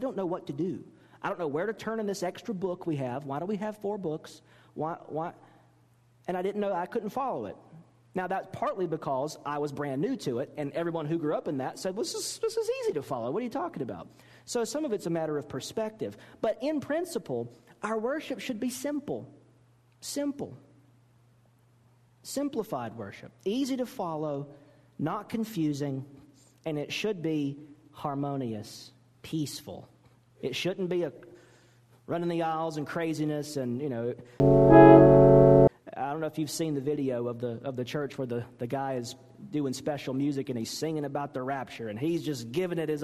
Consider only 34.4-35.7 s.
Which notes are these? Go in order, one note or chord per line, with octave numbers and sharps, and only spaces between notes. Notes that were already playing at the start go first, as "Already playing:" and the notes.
Already playing: C#3 F#3 A3
E4 G#4